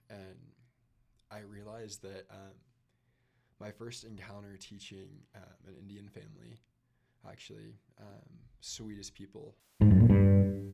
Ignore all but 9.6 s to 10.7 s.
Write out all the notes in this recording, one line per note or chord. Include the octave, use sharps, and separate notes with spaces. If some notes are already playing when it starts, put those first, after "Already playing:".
G#2
F#2
A#2
G2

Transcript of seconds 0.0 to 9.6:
and I realized that um, my first encounter teaching um, an Indian family, actually, um, sweetest people